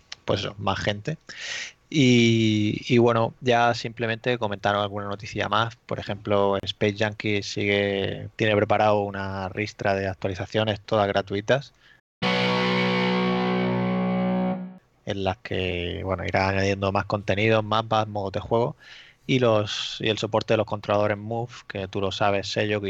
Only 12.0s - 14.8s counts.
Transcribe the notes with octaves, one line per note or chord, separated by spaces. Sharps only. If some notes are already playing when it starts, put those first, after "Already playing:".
F#3 B3